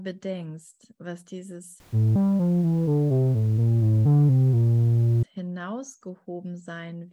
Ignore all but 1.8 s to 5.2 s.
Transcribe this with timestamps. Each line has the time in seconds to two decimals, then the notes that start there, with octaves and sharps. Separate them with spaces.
1.92 A2
2.16 G3
2.39 F3
2.63 E3
2.87 D3
3.10 C3
3.35 A2
3.58 A#2
3.81 A2
4.05 D3
4.29 C3
4.53 A#2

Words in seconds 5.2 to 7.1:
Hinausgehobensein